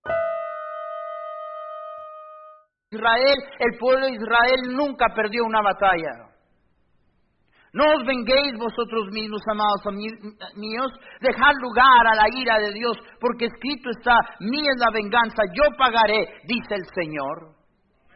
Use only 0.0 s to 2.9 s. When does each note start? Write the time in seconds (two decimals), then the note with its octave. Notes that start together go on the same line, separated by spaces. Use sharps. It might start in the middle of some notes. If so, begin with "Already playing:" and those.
0.06 D#5 E5 F#6